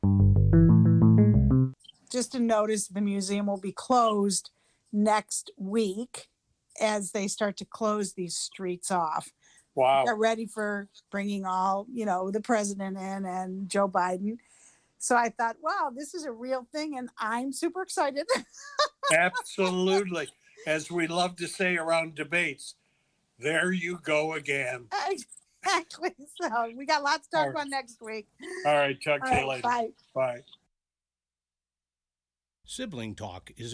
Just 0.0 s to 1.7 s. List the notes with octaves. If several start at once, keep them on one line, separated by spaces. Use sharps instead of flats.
G2
G1
G1
E3
A2
E3
A2
G#3
C2
C3